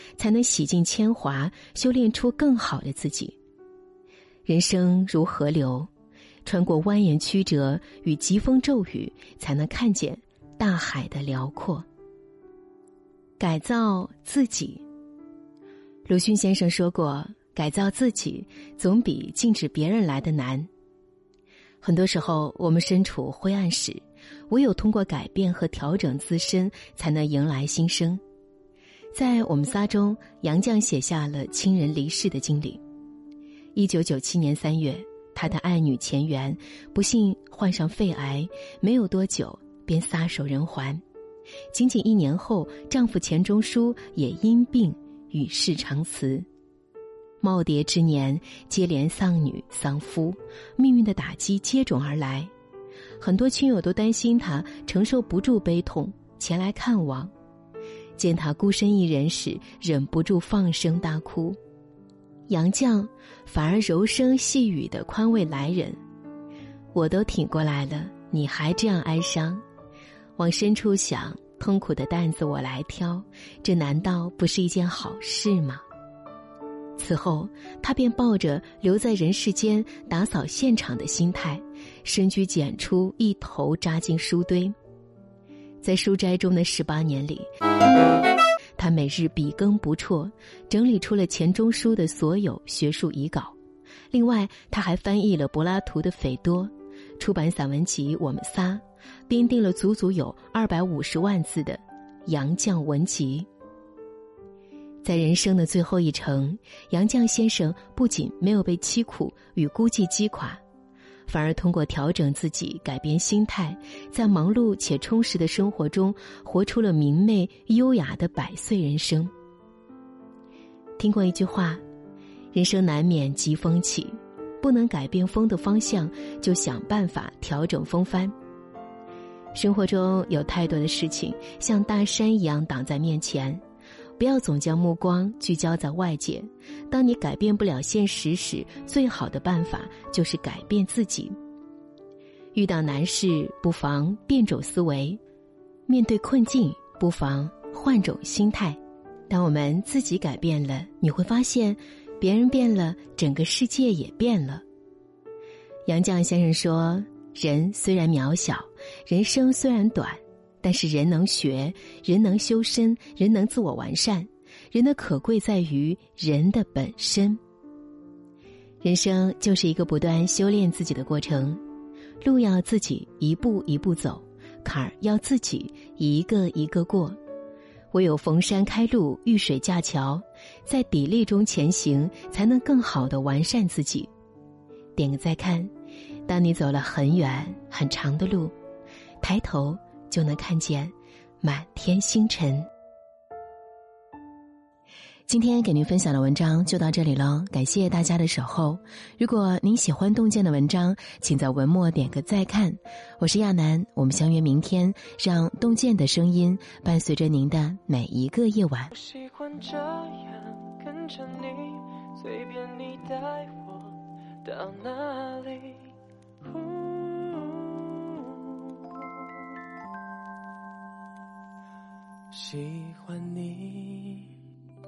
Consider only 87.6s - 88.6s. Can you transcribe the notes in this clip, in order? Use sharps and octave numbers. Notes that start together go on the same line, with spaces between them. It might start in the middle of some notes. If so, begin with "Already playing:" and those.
G#2 E4
C4 F5
D#2 C#3 E3
A3 F#4
E5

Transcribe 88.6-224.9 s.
他每日笔耕不辍，整理出了钱钟书的所有学术遗稿。另外，他还翻译了柏拉图的《斐多》，出版散文集《我们仨》。编定了足足有二百五十万字的《杨绛文集》。在人生的最后一程，杨绛先生不仅没有被凄苦与孤寂击垮，反而通过调整自己、改变心态，在忙碌且充实的生活中，活出了明媚优雅的百岁人生。听过一句话：“人生难免疾风起，不能改变风的方向，就想办法调整风帆。”生活中有太多的事情像大山一样挡在面前，不要总将目光聚焦在外界。当你改变不了现实时，最好的办法就是改变自己。遇到难事，不妨变种思维；面对困境，不妨换种心态。当我们自己改变了，你会发现，别人变了，整个世界也变了。杨绛先生说。人虽然渺小，人生虽然短，但是人能学，人能修身，人能自我完善。人的可贵在于人的本身。人生就是一个不断修炼自己的过程，路要自己一步一步走，坎儿要自己一个一个过。唯有逢山开路，遇水架桥，在砥砺中前行，才能更好的完善自己。点个再看。当你走了很远很长的路，抬头就能看见满天星辰。今天给您分享的文章就到这里了，感谢大家的守候。如果您喜欢洞见的文章，请在文末点个再看。我是亚楠，我们相约明天，让洞见的声音伴随着您的每一个夜晚。喜欢这样跟着你，随便你带我到哪里。喜欢你，